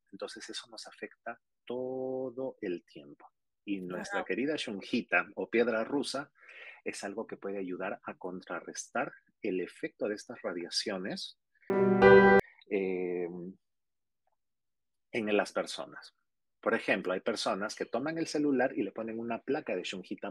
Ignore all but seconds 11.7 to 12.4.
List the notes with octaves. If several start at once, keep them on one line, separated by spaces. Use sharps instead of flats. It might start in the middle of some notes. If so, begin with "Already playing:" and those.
Already playing: B2 G3 G4
G3 G4 B4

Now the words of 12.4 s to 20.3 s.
eh, en las personas. Por ejemplo, hay personas que toman el celular y le ponen una placa de shunjita